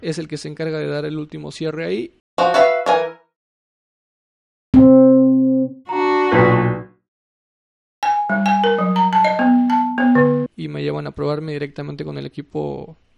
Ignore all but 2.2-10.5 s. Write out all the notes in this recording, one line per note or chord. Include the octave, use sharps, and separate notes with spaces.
F3 F#4
F#4 B4 E5 F5
E3 A#4 G#5
C4
D4 F#4 A#5
B1 A#2 B4 C#6 B6
G#5
G3
G#5
A#4
F#3
A#5
A5
D#5
B3
A5
B3
D3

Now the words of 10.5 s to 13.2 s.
Y me llevan a probarme directamente con el equipo